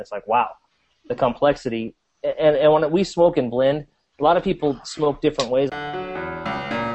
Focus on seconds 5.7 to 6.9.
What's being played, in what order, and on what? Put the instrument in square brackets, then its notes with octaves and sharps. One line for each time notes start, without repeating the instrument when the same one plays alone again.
[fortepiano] D3
F#3
E2
C#2
A#2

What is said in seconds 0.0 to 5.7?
It's like wow, the complexity. And and when we smoke and blend, a lot of people smoke different ways.